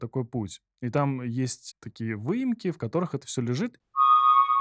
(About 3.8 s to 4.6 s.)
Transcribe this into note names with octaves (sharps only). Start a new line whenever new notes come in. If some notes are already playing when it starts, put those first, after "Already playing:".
C#6 D#6